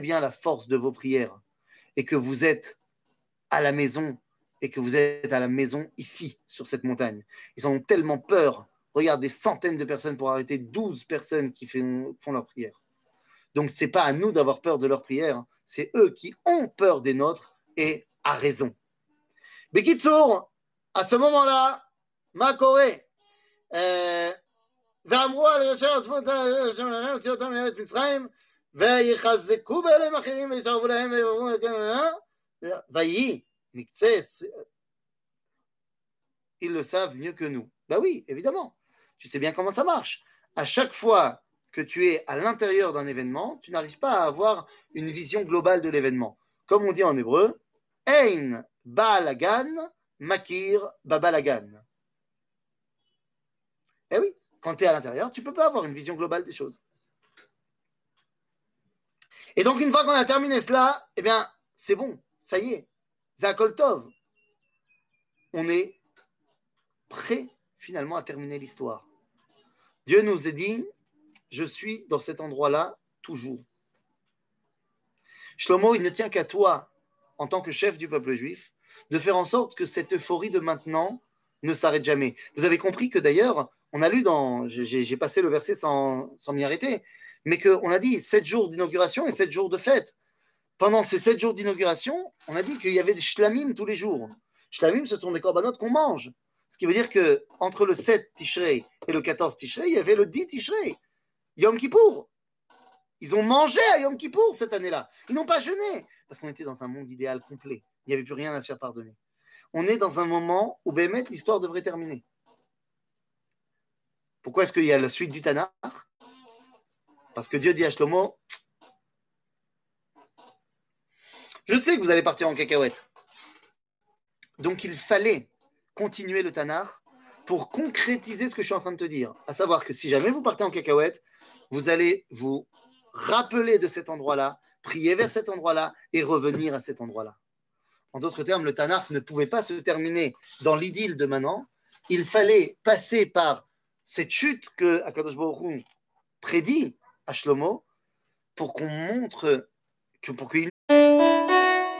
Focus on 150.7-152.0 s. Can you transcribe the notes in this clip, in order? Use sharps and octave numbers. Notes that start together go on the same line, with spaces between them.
D4
E4
F#4